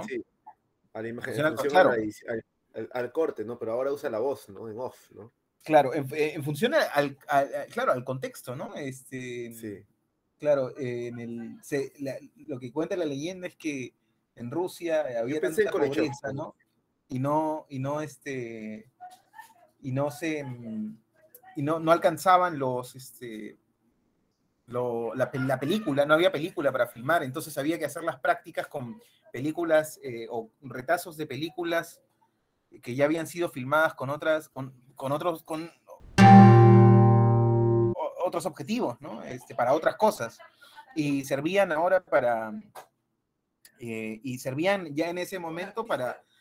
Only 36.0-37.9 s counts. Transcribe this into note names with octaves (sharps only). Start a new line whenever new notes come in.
A#2 G3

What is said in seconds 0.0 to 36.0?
sí. A la imagen, en función claro. al, al- al corte, ¿no? Pero ahora usa la voz, ¿no? En off, ¿no? Claro, en, en función al, claro, al contexto, ¿no? Este, Sí. Claro, en el, se- la- lo que cuenta la leyenda es que en Rusia había tanta pobreza, ¿no? Y no, y no este, y no se, mm, y no, no alcanzaban los, este, lo- la, la película, no había película para filmar, entonces había que hacer las prácticas con películas eh, o retazos de películas que ya habían sido filmadas con otras, con, con otros, con